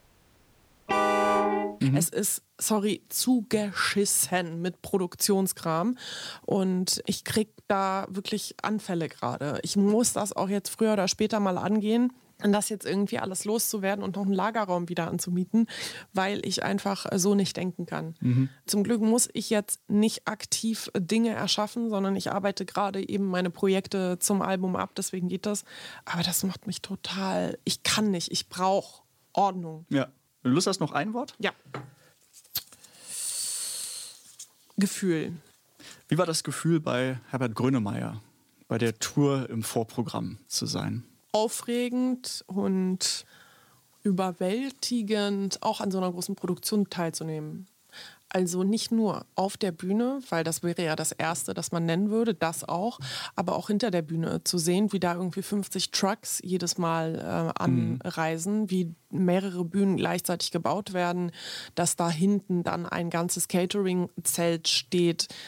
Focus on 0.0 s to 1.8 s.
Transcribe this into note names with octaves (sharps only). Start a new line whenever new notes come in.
G#3 D#4 G4 B4 D6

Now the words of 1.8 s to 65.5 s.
Es ist, sorry, zugeschissen mit Produktionskram und ich krieg da wirklich Anfälle gerade. Ich muss das auch jetzt früher oder später mal angehen und das jetzt irgendwie alles loszuwerden und noch einen Lagerraum wieder anzumieten, weil ich einfach so nicht denken kann. Zum Glück muss ich jetzt nicht aktiv Dinge erschaffen, sondern ich arbeite gerade eben meine Projekte zum Album ab, deswegen geht das. Aber das macht mich total, ich kann nicht, ich brauche Ordnung. Ja. Du Lust hast noch ein Wort? Ja. Gefühl. Wie war das Gefühl bei Herbert Grönemeyer, bei der Tour im Vorprogramm zu sein? Aufregend und überwältigend, auch an so einer großen Produktion teilzunehmen. Also nicht nur auf der Bühne, weil das wäre ja das Erste, das man nennen würde, das auch, aber auch hinter der Bühne zu sehen, wie da irgendwie 50 Trucks jedes Mal äh, anreisen, wie mehrere Bühnen gleichzeitig gebaut werden, dass da hinten dann ein ganzes Catering-Zelt steht,